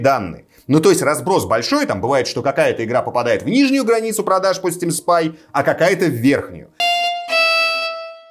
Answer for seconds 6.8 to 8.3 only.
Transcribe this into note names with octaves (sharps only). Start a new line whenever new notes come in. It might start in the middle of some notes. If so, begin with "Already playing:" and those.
Already playing: F5
E5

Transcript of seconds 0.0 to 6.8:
данные. Ну, то есть разброс большой, там бывает, что какая-то игра попадает в нижнюю границу продаж по Steam Spy, а какая-то в верхнюю.